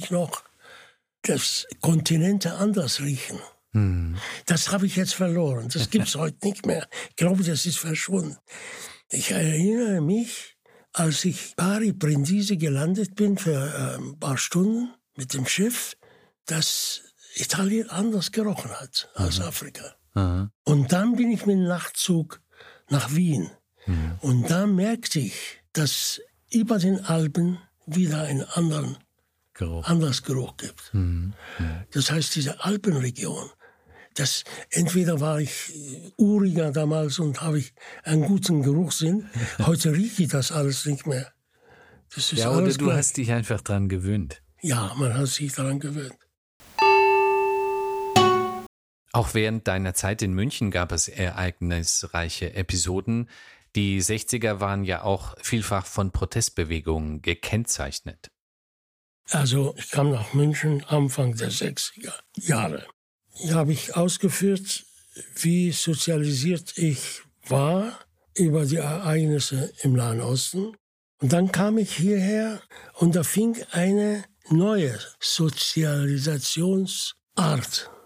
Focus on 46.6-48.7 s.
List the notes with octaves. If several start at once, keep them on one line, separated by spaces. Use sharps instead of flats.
G4 A5
F#4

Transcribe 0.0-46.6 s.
ich noch, dass Kontinente anders riechen. Hm. Das habe ich jetzt verloren. Das gibt es heute nicht mehr. Ich glaube, das ist verschwunden. Ich erinnere mich, als ich Bari Brindisi gelandet bin für ein paar Stunden mit dem Schiff, dass Italien anders gerochen hat als mhm. Afrika. Mhm. Und dann bin ich mit dem Nachtzug nach Wien. Mhm. Und da merkte ich, dass über den Alpen wieder einen anderen Geruch. anders Geruch gibt. Mhm. Das heißt, diese Alpenregion, das entweder war ich uriger damals und habe ich einen guten Geruchssinn. Heute rieche ich das alles nicht mehr. Das ist ja, oder du gleich. hast dich einfach dran gewöhnt. Ja, man hat sich daran gewöhnt.